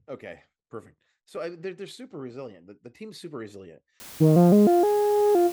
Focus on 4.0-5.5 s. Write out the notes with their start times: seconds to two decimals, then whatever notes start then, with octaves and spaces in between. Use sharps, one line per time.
4.20 D#3
4.36 F3
4.52 G#3
4.67 F4
4.83 G#4
5.35 F4